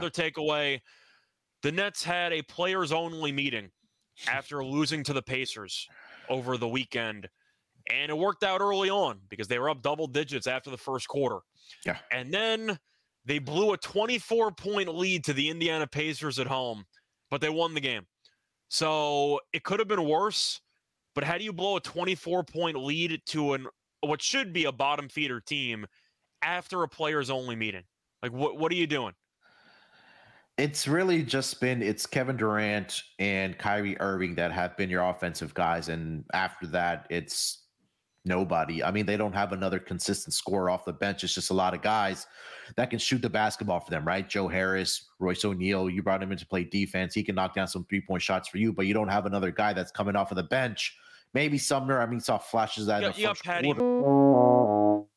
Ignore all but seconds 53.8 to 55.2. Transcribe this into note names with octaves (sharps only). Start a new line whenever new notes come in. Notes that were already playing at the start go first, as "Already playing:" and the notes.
Already playing: B3
C#3 C#4
B2
G#2 D#4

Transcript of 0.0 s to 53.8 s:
other takeaway the Nets had a players only meeting after losing to the Pacers over the weekend. And it worked out early on because they were up double digits after the first quarter. Yeah. And then they blew a 24 point lead to the Indiana Pacers at home, but they won the game. So it could have been worse. But how do you blow a 24 point lead to an what should be a bottom feeder team after a players only meeting? Like what what are you doing? It's really just been it's Kevin Durant and Kyrie Irving that have been your offensive guys, and after that, it's nobody. I mean, they don't have another consistent scorer off the bench. It's just a lot of guys that can shoot the basketball for them, right? Joe Harris, Royce O'Neale, you brought him in to play defense. He can knock down some three point shots for you, but you don't have another guy that's coming off of the bench Maybe Sumner. I mean, saw flashes that. Yeah, you got Patty quarter.